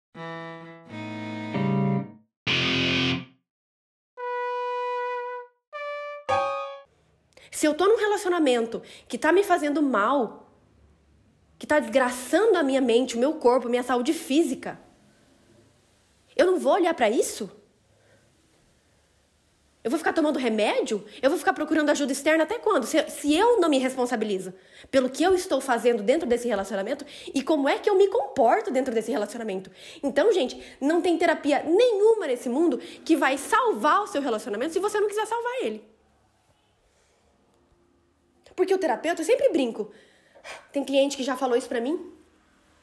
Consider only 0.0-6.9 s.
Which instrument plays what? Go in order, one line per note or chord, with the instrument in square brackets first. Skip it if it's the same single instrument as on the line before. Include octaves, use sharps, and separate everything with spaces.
[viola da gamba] E3
A2 B3 D#4
[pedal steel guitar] C#3 G3
[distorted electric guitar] F2 C3
[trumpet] B4
D5
[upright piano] C#5 G5 G#5 [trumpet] D#6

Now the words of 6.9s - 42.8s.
Se eu tô num relacionamento que tá me fazendo mal, que tá desgraçando a minha mente, o meu corpo, minha saúde física, eu não vou olhar para isso? Eu vou ficar tomando remédio? Eu vou ficar procurando ajuda externa até quando? Se, se, eu não me responsabilizo pelo que eu estou fazendo dentro desse relacionamento e como é que eu me comporto dentro desse relacionamento. Então, gente, não tem terapia nenhuma nesse mundo que vai salvar o seu relacionamento se você não quiser salvar ele. Porque o terapeuta, eu sempre brinco. Tem cliente que já falou isso pra mim.